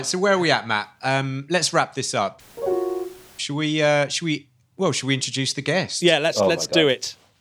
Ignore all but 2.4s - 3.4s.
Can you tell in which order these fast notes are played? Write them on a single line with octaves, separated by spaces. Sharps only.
A#4 C#5 F#4 F4